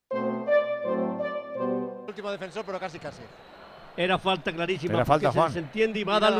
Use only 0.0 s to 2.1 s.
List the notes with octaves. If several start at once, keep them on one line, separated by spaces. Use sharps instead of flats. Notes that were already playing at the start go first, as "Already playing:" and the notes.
B2 A3 C4 C5
D5
A2 F#3 A3 C4 C5
D5
B2 G3 B3 C5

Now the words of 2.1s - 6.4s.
último defensor, pero casi casi. Era falta clarísima. Era falta, porque Juan. Se, se entiende y va Y a darle